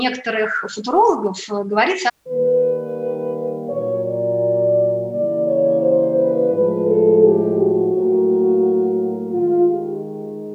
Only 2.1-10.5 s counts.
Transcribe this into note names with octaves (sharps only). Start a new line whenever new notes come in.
D#3 G3 A#3 B4
A#2 F#3 A#3 C#5
D5
C#3 E3 G3 A#3 D5
C#5
C5
B4
A2 F3 G#3 B4
A4
G4
F#4
A2 F#3 A#3
D#3 G#3 F4
G4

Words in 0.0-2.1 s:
некоторых футурологов говорится